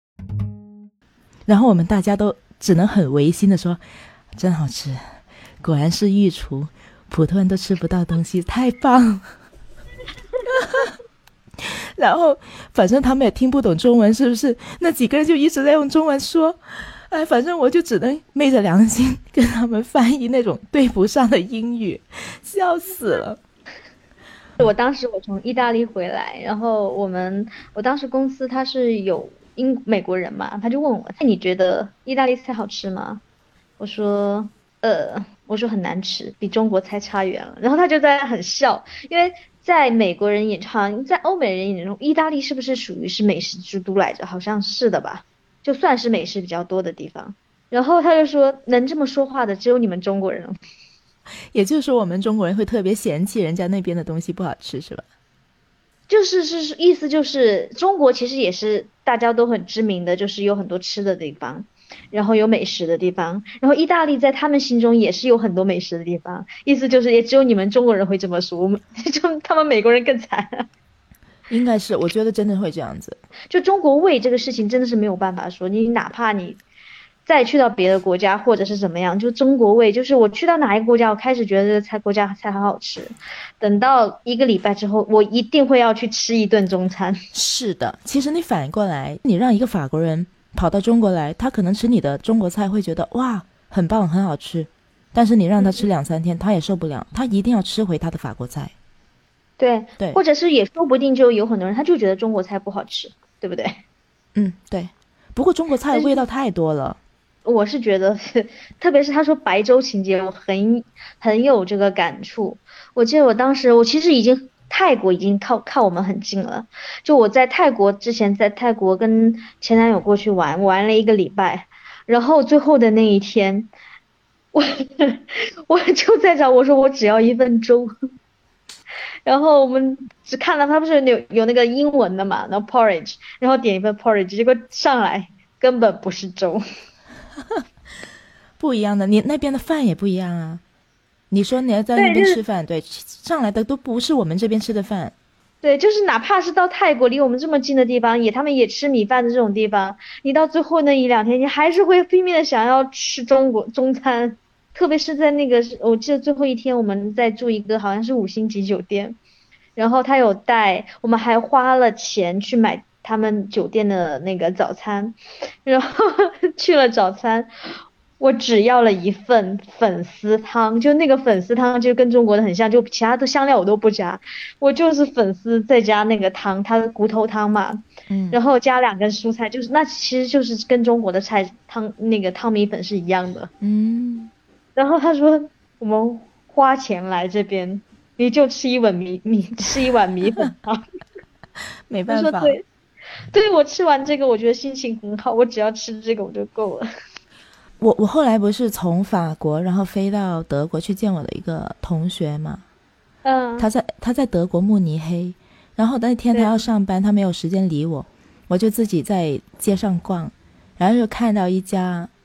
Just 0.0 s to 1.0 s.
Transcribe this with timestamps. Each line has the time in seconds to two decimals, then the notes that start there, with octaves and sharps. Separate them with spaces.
0.19 F#2
0.29 G#2
0.39 G#3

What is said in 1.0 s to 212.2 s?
然后我们大家都只能很违心的说，真好吃。果然是御厨，普通人都吃不到东西，太棒！然后反正他们也听不懂中文，是不是？那几个人就一直在用中文说，哎，反正我就只能昧着良心跟他们翻译那种对不上的英语，笑死了。我当时我从意大利回来，然后我们我当时公司他是有英美国人嘛，他就问我，那你觉得意大利菜好吃吗？我说，呃。我说很难吃，比中国菜差远了。然后他就在很笑，因为在美国人眼中，在欧美人眼中，意大利是不是属于是美食之都来着？好像是的吧，就算是美食比较多的地方。然后他就说，能这么说话的只有你们中国人了。也就是说，我们中国人会特别嫌弃人家那边的东西不好吃，是吧？就是是是，意思就是中国其实也是大家都很知名的，就是有很多吃的地方。然后有美食的地方，然后意大利在他们心中也是有很多美食的地方，意思就是也只有你们中国人会这么说，我们就他们美国人更惨。应该是，我觉得真的会这样子。就中国胃这个事情真的是没有办法说，你哪怕你再去到别的国家或者是怎么样，就中国胃就是我去到哪一个国家，我开始觉得这个菜国家菜好好吃，等到一个礼拜之后，我一定会要去吃一顿中餐。是的，其实你反过来，你让一个法国人。跑到中国来，他可能吃你的中国菜会觉得哇很棒很好吃，但是你让他吃两三天，他也受不了，他一定要吃回他的法国菜。对对，或者是也说不定就有很多人他就觉得中国菜不好吃，对不对？嗯，对。不过中国菜味道太多了，我是觉得，特别是他说白粥情节，我很很有这个感触。我记得我当时我其实已经。泰国已经靠靠我们很近了，就我在泰国之前，在泰国跟前男友过去玩，玩了一个礼拜，然后最后的那一天，我我就在找我说我只要一份粥，然后我们只看到他不是有有那个英文的嘛，然后 porridge，然后点一份 porridge，结果上来 根本不是粥，不一样的，你那边的饭也不一样啊。你说你要在那边吃饭，对，上来的都不是我们这边吃的饭，对，就是哪怕是到泰国离我们这么近的地方，也他们也吃米饭的这种地方，你到最后那一两天，你还是会拼命的想要吃中国中餐，特别是在那个，我记得最后一天我们在住一个好像是五星级酒店，然后他有带，我们还花了钱去买他们酒店的那个早餐，然后去了早餐。我只要了一份粉丝汤，就那个粉丝汤就跟中国的很像，就其他的香料我都不加，我就是粉丝再加那个汤，它的骨头汤嘛，嗯，然后加两根蔬菜，就是那其实就是跟中国的菜汤那个汤米粉是一样的，嗯，然后他说我们花钱来这边，你就吃一碗米米吃一碗米粉汤，没办法，对，对我吃完这个我觉得心情很好，我只要吃这个我就够了。我我后来不是从法国，然后飞到德国去见我的一个同学嘛，嗯，他在他在德国慕尼黑，然后那天他要上班，他没有时间理我，我就自己在街上逛，然后就看到一家